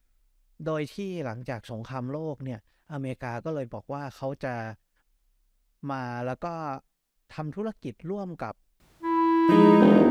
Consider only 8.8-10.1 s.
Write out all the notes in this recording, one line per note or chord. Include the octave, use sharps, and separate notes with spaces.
E4
F3 G#3 D#4
E1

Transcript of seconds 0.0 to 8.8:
โดยที่หลังจากสงครามโลกเนี่ยอเมริกาก็เลยบอกว่าเขาจะมาแล้วก็ทำธุรกิจร่วมกับ